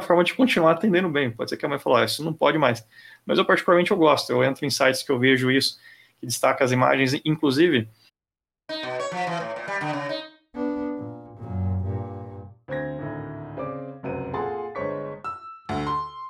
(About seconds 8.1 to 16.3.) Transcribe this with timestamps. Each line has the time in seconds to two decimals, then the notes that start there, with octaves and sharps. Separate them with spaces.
8.69 D#4
8.83 B2
9.00 C#5
9.12 F3
9.27 E3
9.40 A2
9.56 A#2
9.68 G3
9.81 D3
9.93 C#3
10.09 D#4
10.54 B3 D4
10.96 A#2
11.37 F#2 A#2
11.84 G2 A#2
12.68 D2 C4 C5 G#6 A#6
12.99 G#1 D2 A2 D#3
13.57 C#3 C4 D5 D6
14.03 F1 C#2 F#2 F#4 C5 D#7
14.33 A#2 G#4 A4 F#5 C6 A6
14.75 G1 G#3 C5 C#5 C#6 B6
15.24 E6
15.69 D2
15.87 C6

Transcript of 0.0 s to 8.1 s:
forma de continuar atendendo bem. Pode ser que a mãe fale, ah, isso não pode mais. Mas eu particularmente eu gosto, eu entro em sites que eu vejo isso, que destaca as imagens, inclusive,